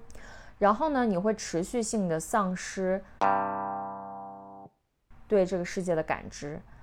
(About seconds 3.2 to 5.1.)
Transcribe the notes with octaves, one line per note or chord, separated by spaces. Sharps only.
G2 C3 G3